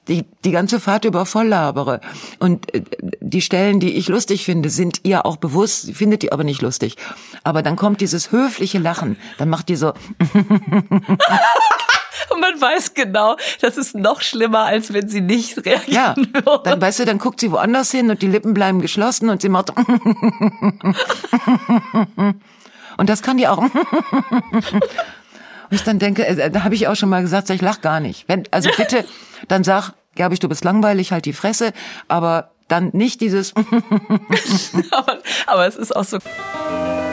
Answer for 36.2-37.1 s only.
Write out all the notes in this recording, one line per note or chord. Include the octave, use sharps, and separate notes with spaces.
E5
G4
D#4
F2
F3
B4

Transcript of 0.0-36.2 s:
die, die ganze Fahrt über voll labere und äh, die Stellen, die ich lustig finde, sind ihr auch bewusst, findet die aber nicht lustig. Aber dann kommt dieses höfliche Lachen, dann macht die so, Und man weiß genau, das ist noch schlimmer, als wenn sie nicht ja, reagieren würde. dann weißt du, dann guckt sie woanders hin und die Lippen bleiben geschlossen und sie macht und das kann die auch. Und ich dann denke, äh, da habe ich auch schon mal gesagt, sag, ich lach gar nicht. Wenn, also bitte, dann sag, ja, ich, du bist langweilig, halt die Fresse, aber dann nicht dieses aber, aber es ist auch so